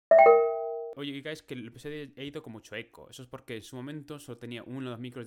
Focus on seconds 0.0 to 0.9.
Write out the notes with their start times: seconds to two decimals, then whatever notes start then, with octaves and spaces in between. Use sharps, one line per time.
0.11 E5
0.19 G5
0.26 A#4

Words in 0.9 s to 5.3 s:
oigáis que el episodio ha ido con mucho eco. Eso es porque en su momento solo tenía uno de los micros